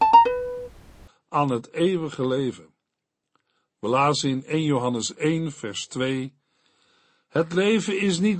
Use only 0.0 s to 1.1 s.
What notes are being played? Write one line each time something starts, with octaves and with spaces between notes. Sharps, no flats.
A5
A#5
B4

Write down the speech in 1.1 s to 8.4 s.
aan het eeuwige leven. We lazen in 1 Johannes 1 vers 2 Het leven is niet